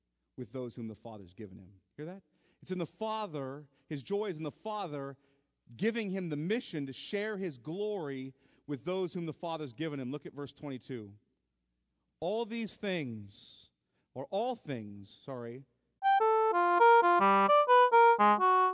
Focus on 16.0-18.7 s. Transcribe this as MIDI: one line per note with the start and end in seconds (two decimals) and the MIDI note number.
16.04 16.17 79
16.20 16.51 69
16.53 16.77 65
16.80 17.02 70
17.02 17.18 65
17.20 17.44 55
17.49 17.62 74
17.68 17.85 71
17.92 18.12 70
18.19 18.34 56
18.40 18.68 66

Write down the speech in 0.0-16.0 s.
with those whom the Father's given him. Hear that? It's in the Father, his joy is in the Father giving him the mission to share his glory with those whom the Father's given him. Look at verse 22. All these things, or all things, sorry,